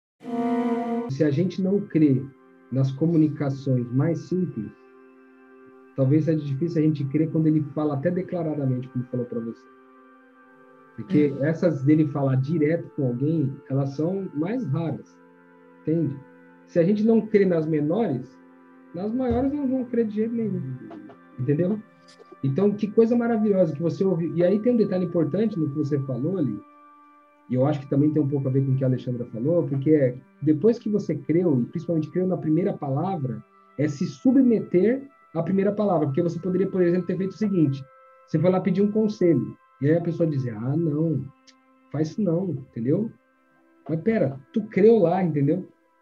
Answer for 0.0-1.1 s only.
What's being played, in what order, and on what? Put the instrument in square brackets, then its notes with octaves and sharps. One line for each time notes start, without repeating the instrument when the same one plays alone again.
[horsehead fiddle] A#3 B3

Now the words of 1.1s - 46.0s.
Se a gente não crê nas comunicações mais simples, talvez seja difícil a gente crer quando ele fala até declaradamente, como falou para você. Porque é. essas dele falar direto com alguém, elas são mais raras. Entende? Se a gente não crê nas menores, nas maiores não vão crer de jeito nenhum. Entendeu? Então, que coisa maravilhosa que você ouviu. E aí tem um detalhe importante no que você falou ali, e eu acho que também tem um pouco a ver com o que a Alexandra falou, porque é, depois que você creu, e principalmente creu na primeira palavra, é se submeter à primeira palavra. Porque você poderia, por exemplo, ter feito o seguinte: você foi lá pedir um conselho, e aí a pessoa dizia, ah, não, faz isso não, entendeu? Mas pera, tu creu lá, entendeu?